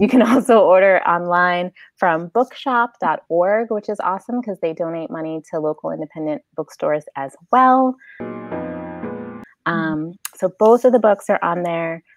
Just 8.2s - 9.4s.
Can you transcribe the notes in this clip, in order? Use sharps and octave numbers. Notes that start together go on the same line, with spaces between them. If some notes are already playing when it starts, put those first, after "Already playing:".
Already playing: A#2 F#3 B3 D#4 G#4
F2 F3 B3 D#4
A#2 G#3 B3